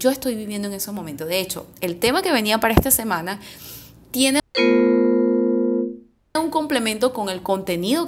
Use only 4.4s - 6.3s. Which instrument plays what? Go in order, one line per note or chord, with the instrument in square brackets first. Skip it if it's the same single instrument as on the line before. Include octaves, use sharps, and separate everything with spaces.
[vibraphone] A3 B3 F4 A#4 C5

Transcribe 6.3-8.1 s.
un complemento con el contenido